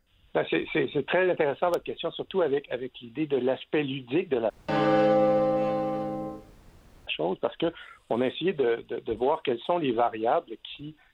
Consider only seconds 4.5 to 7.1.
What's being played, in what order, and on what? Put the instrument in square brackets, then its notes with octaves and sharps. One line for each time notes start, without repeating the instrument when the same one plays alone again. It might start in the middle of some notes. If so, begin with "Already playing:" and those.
[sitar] G#2 D3 C4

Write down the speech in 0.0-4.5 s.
Ben, c'est très intéressant votre question, surtout avec, avec l'idée de l'aspect ludique de la